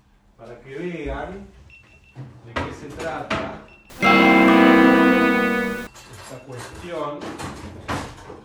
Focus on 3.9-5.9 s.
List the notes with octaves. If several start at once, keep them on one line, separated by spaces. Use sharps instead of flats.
G3 A#3 C4 E4 F#4 G5 E6 C7
B3 D6